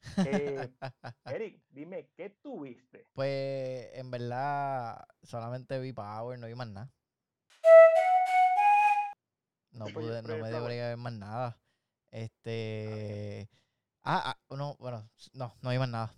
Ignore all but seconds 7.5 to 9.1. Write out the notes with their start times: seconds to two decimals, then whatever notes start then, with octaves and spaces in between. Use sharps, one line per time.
7.64 E5
7.95 F#5
8.26 F#5
8.56 G#5